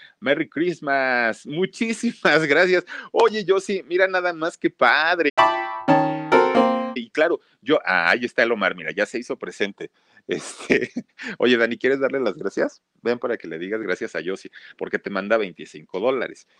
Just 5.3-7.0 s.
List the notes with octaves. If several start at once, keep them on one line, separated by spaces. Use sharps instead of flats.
E5 G5 A5 B5 C#6 D6
D#3 C#4 A5
C4 F#4 A4 A#4
A#3 C4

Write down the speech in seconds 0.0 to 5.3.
Merry Christmas. Muchísimas gracias. Oye, yo sí, mira nada más que padre.